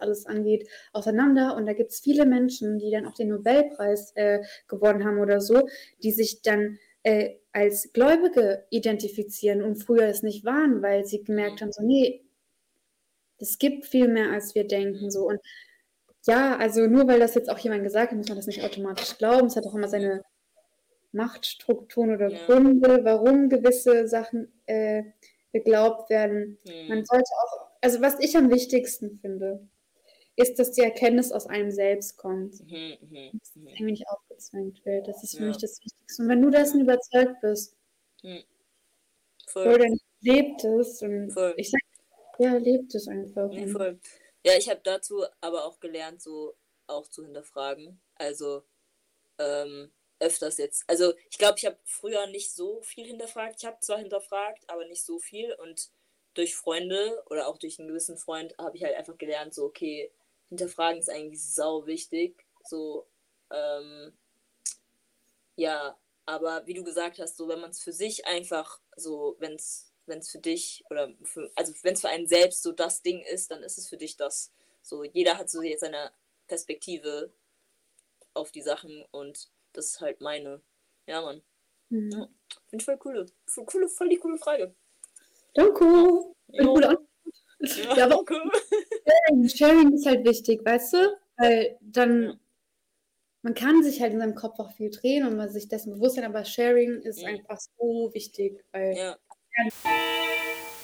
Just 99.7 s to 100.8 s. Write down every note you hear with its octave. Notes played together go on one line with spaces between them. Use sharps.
E4 A#4 A5 D7